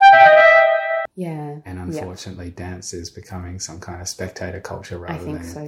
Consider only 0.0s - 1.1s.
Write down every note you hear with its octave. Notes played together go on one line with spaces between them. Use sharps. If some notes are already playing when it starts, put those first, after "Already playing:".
G5
E5
D#5
E5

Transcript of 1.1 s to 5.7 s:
Yeah. And unfortunately, dance is becoming some kind of spectator culture I rather think than so